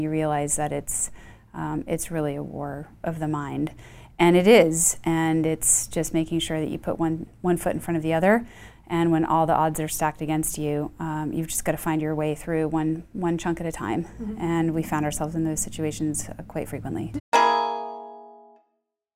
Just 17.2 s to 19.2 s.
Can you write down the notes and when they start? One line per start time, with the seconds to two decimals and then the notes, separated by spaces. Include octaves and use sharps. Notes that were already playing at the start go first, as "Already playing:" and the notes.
17.33 A#3 E4 G#4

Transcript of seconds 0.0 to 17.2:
you realize that it's um, it's really a war of the mind, and it is, and it's just making sure that you put one one foot in front of the other, and when all the odds are stacked against you, um, you've just got to find your way through one one chunk at a time. Mm-hmm. And we found ourselves in those situations uh, quite frequently.